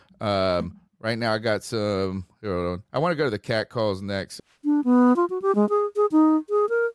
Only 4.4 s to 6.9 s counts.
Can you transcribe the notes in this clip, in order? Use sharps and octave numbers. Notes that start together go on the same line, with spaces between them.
D4
B3
F4
F#4
G4
G#3
G#4
G#4
D#4
G#4
A#4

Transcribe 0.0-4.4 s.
um right now I got some. I want to go to the cat calls next.